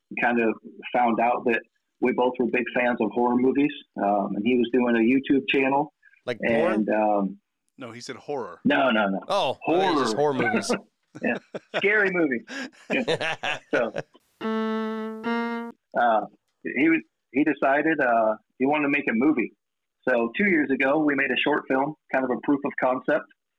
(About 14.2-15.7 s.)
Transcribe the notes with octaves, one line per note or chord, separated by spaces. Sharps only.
A3
A#3